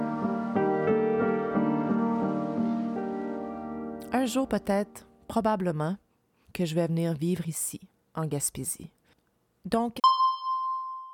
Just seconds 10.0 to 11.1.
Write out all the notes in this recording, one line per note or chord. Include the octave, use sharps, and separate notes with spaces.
C6